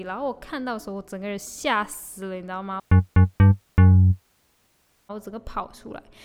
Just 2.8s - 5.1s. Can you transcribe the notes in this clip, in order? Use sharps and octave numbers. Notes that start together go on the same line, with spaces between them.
F#2
F#2
G2
F#2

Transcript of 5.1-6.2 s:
我整个跑出来，